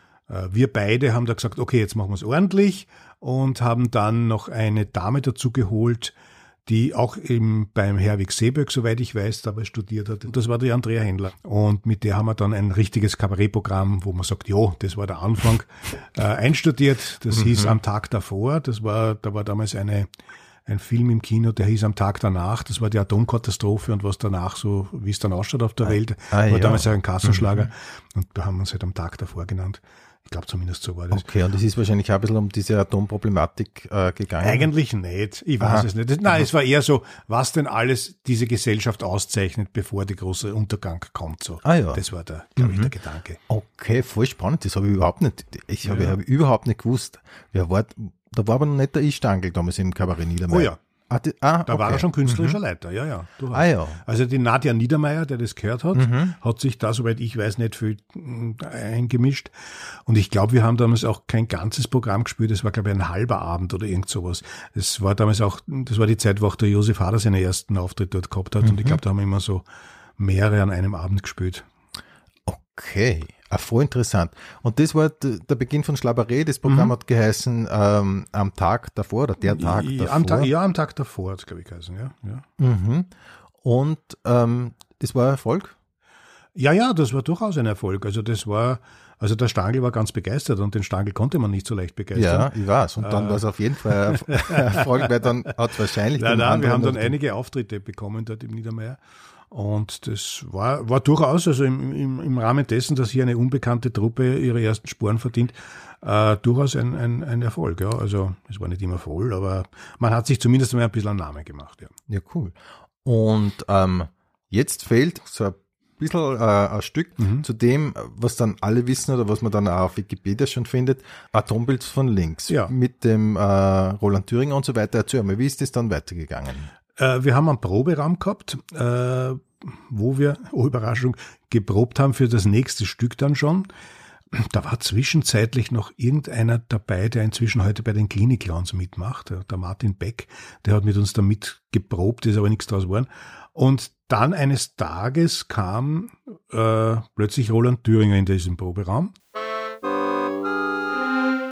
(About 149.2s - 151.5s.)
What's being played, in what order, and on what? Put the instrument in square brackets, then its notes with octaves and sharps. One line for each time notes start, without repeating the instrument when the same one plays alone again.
[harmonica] A3 C5 [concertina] E5 C#6
[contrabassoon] G2 [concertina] B3 C5 D#6 [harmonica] C#5
[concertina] G#4 D#6 [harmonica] F6
[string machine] C4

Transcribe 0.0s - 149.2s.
wir beide haben da gesagt, okay, jetzt machen wir es ordentlich und haben dann noch eine Dame dazu geholt, die auch eben beim Herwig Seeböck, soweit ich weiß, dabei studiert hat. Das war die Andrea Händler. Und mit der haben wir dann ein richtiges Kabarettprogramm, wo man sagt, ja, das war der Anfang, äh, einstudiert. Das mhm. hieß am Tag davor. Das war, da war damals eine ein Film im Kino, der hieß am Tag danach. Das war die Atomkatastrophe und was danach so, wie es dann ausschaut auf der ah, Welt. Ah, war ja. damals ja ein Kassenschlager. Mhm. Und da haben wir uns halt am Tag davor genannt. Ich glaube zumindest so war das. Okay, und es ist wahrscheinlich auch ein bisschen um diese Atomproblematik äh, gegangen. Eigentlich nicht. Ich weiß Aha. es nicht. Nein, es war eher so, was denn alles diese Gesellschaft auszeichnet, bevor der große Untergang kommt. So. Ah, ja. Das war der, glaube mhm. ich, der Gedanke. Okay, voll spannend. Das habe ich überhaupt nicht. Ich ja. habe hab überhaupt nicht gewusst. Wer war, da war aber noch nicht der Istangel damals im Kabarett Niedermeyer. Oh ja. Ah, die, ah, da okay. war er schon künstlerischer mhm. Leiter, ja, ja. Ah, ja. Also die Nadja Niedermeyer, der das gehört hat, mhm. hat sich da, soweit ich weiß, nicht viel mm, eingemischt. Und ich glaube, wir haben damals auch kein ganzes Programm gespielt. Das war, glaube ich, ein halber Abend oder irgend sowas. Das war damals auch, das war die Zeit, wo auch der Josef Hader seinen ersten Auftritt dort gehabt hat. Mhm. Und ich glaube, da haben wir immer so mehrere an einem Abend gespielt. Okay. Ah, voll interessant. Und das war der Beginn von Schlaberé. Das Programm mhm. hat geheißen ähm, am Tag davor oder der Tag ja, davor. Am Tag, ja, am Tag davor hat es, glaube ich, geheißen, ja. ja. Mhm. Und ähm, das war Erfolg? Ja, ja, das war durchaus ein Erfolg. Also das war, also der Stangl war ganz begeistert und den Stangl konnte man nicht so leicht begeistern. Ja, ich weiß. Und dann äh, war es auf jeden Fall Erfolg, weil dann hat wahrscheinlich. Nein, nein, wir haben dann einige Auftritte bekommen dort im Niedermeyer. Und das war, war durchaus, also im, im, im Rahmen dessen, dass hier eine unbekannte Truppe ihre ersten Sporen verdient, äh, durchaus ein, ein, ein Erfolg. Ja. Also es war nicht immer voll, aber man hat sich zumindest mal ein bisschen einen Namen gemacht. Ja, ja cool. Und ähm, jetzt fehlt so ein bisschen äh, ein Stück mhm. zu dem, was dann alle wissen oder was man dann auch auf Wikipedia schon findet, Atombild von links. Ja. Mit dem äh, Roland Thüringer und so weiter. Erzähl mal, wie ist das dann weitergegangen? Äh, wir haben einen Proberaum gehabt, äh, wo wir, oh Überraschung, geprobt haben für das nächste Stück dann schon. Da war zwischenzeitlich noch irgendeiner dabei, der inzwischen heute bei den Klinik-Clowns mitmacht, der Martin Beck, der hat mit uns da mitgeprobt, ist aber nichts draus geworden. Und dann eines Tages kam äh, plötzlich Roland Thüringer in diesem Proberaum,